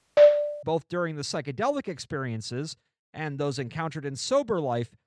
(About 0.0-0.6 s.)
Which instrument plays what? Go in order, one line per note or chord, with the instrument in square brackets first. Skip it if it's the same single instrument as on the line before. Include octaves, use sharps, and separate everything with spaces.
[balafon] D5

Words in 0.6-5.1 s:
both during the psychedelic experiences and those encountered in sober life